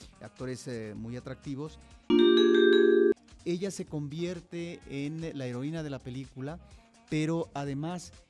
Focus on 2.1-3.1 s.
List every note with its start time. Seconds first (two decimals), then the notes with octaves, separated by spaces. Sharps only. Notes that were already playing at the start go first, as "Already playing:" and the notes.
Already playing: A#3 D4 F4
2.19 G4
2.37 G#4
2.54 G4
2.73 G#4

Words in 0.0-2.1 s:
actores muy atractivos,